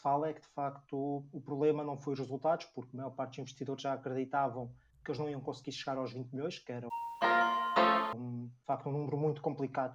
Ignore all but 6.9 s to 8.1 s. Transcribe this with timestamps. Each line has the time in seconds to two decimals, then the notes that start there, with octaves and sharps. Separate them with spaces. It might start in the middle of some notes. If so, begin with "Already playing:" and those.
Already playing: A#5
7.21 F3 A#3 F4 A#4 C6
7.31 A#5
7.41 C6
7.76 F3 A3 C#4 A4 C5 D#6